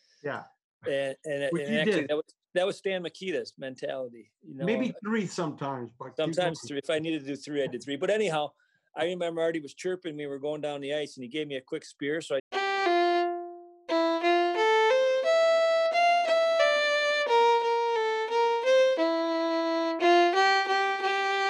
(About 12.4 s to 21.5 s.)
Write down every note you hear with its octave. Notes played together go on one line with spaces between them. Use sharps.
G4
F4
E4
F4
A4
C5
E5
F5
E5
D5
A#4
A#4
A4
A#4
C5
E4
F4
G4
G4
G4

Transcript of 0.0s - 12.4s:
Yeah. And, and, and actually, that was, that was Stan Mikita's mentality. You know, maybe three sometimes, but sometimes three. If I needed to do three, I did three. But anyhow, I remember Marty was chirping me. We were going down the ice, and he gave me a quick spear, so I